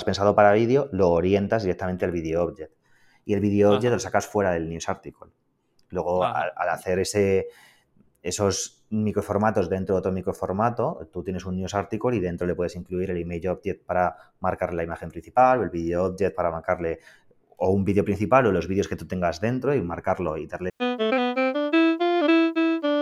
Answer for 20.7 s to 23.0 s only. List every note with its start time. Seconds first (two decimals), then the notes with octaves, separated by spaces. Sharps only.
20.80 B3
20.99 A3
21.11 C4
21.17 B3
21.36 C4
21.54 D4
21.72 E4
22.00 F4
22.21 D4
22.28 E4
22.56 E4
22.83 D4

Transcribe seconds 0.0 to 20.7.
pensado para vídeo, lo orientas directamente al video object. Y el video object lo sacas fuera del news article. Luego, al, hacer ese, esos microformatos dentro de otro microformato, tú tienes un news article y dentro le puedes incluir el image object para marcar la imagen principal o el video object para marcarle o un vídeo principal o los vídeos que tú tengas dentro y marcarlo y darle